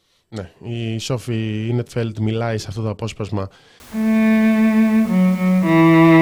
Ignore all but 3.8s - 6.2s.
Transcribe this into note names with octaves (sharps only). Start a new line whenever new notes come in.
A3
F#3
F#3
E3